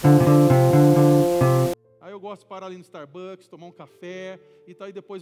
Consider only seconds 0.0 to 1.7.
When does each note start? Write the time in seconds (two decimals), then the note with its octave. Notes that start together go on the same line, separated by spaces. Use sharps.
0.04 D3 F3
0.20 C3
0.27 D3
0.50 C3
0.73 D3
0.96 D3
1.41 C3